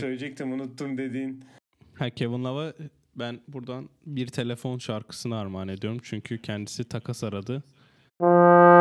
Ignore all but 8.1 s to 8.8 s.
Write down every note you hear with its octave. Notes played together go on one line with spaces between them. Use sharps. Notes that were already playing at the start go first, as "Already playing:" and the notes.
F3